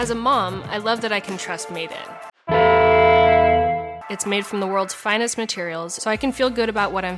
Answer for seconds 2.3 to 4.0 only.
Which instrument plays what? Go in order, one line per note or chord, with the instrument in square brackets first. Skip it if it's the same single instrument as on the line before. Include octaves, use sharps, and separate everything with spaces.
[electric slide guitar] E2 A4 B4 [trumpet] E4 [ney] F5